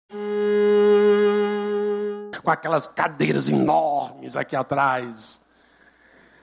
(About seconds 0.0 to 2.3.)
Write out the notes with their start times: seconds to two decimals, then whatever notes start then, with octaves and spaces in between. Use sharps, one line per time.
0.15 G#3 G#4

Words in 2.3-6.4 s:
com aquelas cadeiras enormes aqui atrás.